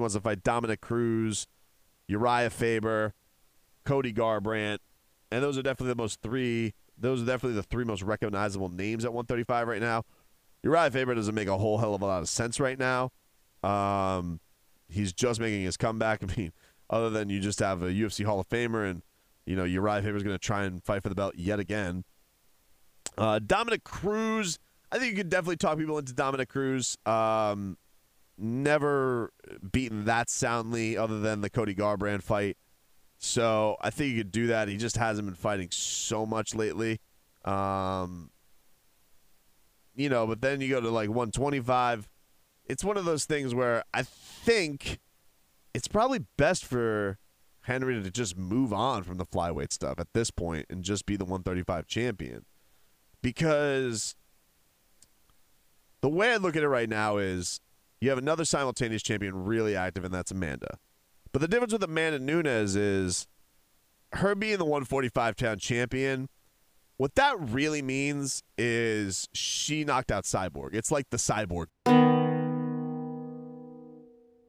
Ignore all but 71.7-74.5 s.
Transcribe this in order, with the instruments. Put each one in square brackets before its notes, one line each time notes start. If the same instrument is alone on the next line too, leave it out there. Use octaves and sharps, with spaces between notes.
[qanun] D#3 B3